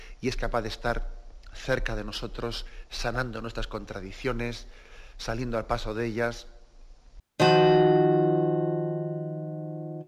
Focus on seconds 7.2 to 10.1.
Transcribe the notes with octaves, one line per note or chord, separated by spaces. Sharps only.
D#3 F3 F#4